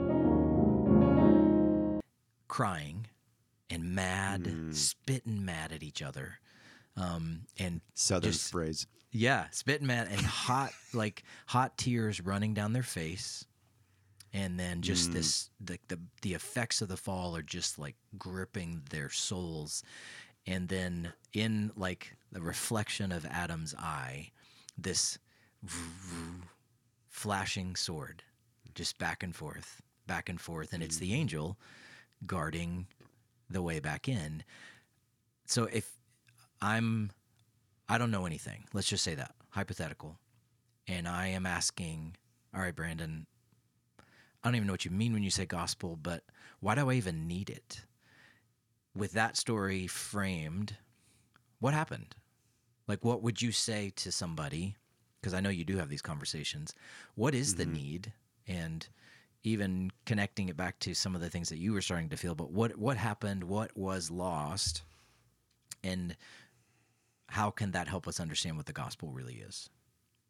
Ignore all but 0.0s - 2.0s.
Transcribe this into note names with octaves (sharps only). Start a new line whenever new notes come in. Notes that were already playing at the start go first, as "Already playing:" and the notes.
Already playing: F1 F2 C#4
D#4
D#2 C#3 F#3 A#3
C#2 C3 F#3 A#3
F1 D#2 C#3 F3 G#3 C#4
C#4
F3 G#3 C4 D#4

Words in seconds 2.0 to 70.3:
crying and mad, mm. spitting mad at each other. Um, and Southern just- phrase. yeah, spitting mad and hot, like hot tears running down their face, and then just mm. this the, the the effects of the fall are just like gripping their souls, and then in like the reflection of Adam's eye, this flashing sword, just back and forth, back and forth, and it's the mm. angel guarding the way back in. So if I'm I don't know anything. Let's just say that hypothetical. And I am asking, all right, Brandon, I don't even know what you mean when you say gospel, but why do I even need it? With that story framed, what happened? Like, what would you say to somebody? Because I know you do have these conversations. What is the mm-hmm. need? And even connecting it back to some of the things that you were starting to feel, but what what happened? What was lost? And how can that help us understand what the gospel really is?